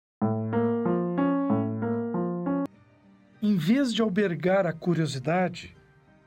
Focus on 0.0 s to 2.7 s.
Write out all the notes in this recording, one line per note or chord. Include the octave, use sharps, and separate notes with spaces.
A2
A#3
F3
C#4
A2
A#3
F3
C#4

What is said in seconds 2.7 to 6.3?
Em vez de albergar a curiosidade,